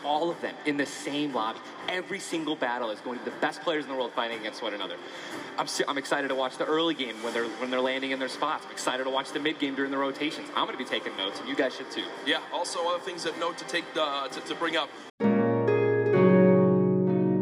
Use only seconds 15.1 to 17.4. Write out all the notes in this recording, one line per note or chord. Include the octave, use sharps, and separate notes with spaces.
A#2 G#3 C#4 A#4
G#4
G#4
C#3 F#3 D#4 F#4
A#2 A#3 D#4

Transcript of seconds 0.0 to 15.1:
all of them in the same lobby. Every single battle is going to be the best players in the world fighting against one another. I'm, I'm excited to watch the early game when they're when they're landing in their spots. I'm excited to watch the mid game during the rotations. I'm going to be taking notes, and you guys should too. Yeah. Also, other things that note to take uh, to, to bring up.